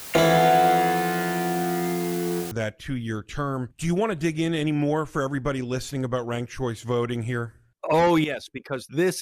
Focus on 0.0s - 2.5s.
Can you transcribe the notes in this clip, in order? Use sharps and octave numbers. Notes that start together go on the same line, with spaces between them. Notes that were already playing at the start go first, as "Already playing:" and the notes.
F2 E3 E4 F4 F#5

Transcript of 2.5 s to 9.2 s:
that two year term. Do you want to dig in any more for everybody listening about ranked choice voting here? Oh, yes, because this